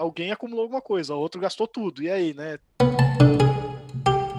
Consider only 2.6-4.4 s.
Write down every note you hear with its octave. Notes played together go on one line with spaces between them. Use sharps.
B3
A5
D3
G#4
G4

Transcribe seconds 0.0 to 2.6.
Alguém acumulou alguma coisa, outro gastou tudo. E aí, né?